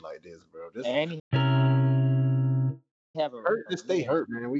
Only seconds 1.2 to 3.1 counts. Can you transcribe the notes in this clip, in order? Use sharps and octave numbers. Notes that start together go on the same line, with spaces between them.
C3 C#4 E4 A#4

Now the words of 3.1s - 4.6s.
have a hurt, just stay hurt, man. We